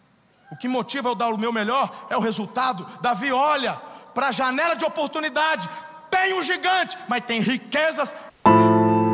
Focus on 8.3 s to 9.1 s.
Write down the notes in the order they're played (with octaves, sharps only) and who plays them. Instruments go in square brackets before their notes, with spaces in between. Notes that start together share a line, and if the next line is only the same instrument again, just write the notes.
[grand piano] A2 F3 A3 A5 B5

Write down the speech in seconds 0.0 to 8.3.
O que motiva eu dar o meu melhor é o resultado. Davi olha para a janela de oportunidade. Tem um gigante, mas tem riquezas